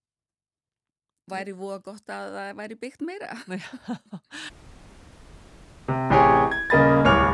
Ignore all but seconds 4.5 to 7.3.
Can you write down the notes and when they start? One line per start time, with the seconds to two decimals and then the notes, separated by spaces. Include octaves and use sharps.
5.88 C3
6.10 A1 C3 G4 G#4 C#5 G#5
6.51 G#6
6.70 D#1 C#3 A#3 D#5 B5 A6
7.05 D1 C2 C#5 D6 F6 F7